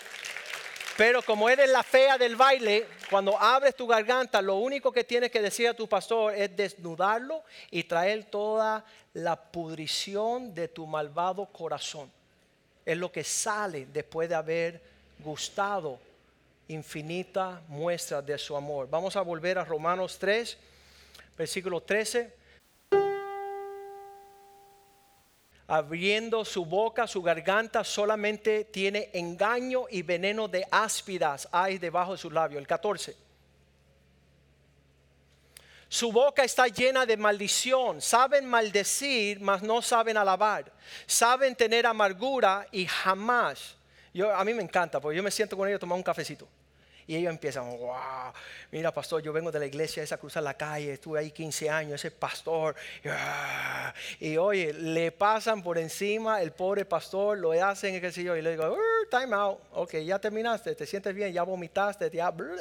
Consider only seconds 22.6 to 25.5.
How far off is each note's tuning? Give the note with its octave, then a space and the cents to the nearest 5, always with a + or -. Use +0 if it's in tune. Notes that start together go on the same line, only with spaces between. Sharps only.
G4 +25